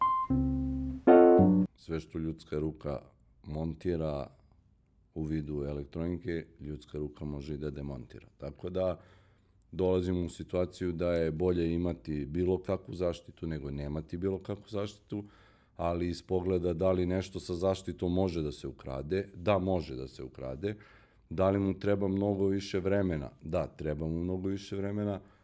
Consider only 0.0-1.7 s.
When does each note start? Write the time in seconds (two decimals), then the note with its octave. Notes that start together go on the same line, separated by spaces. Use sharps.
0.01 C6
0.30 C#2 C4
1.07 C4 F4 A4 C#5 D#5 F#5
1.39 G2 F#3 D4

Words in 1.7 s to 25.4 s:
Sve što ljudska ruka montira u vidu elektronike, ljudska ruka može i da demontira. Tako da dolazimo u situaciju da je bolje imati bilo kakvu zaštitu nego nemati bilo kakvu zaštitu, ali iz pogleda da li nešto sa zaštitom može da se ukrade, da može da se ukrade, da li mu treba mnogo više vremena, da treba mu mnogo više vremena,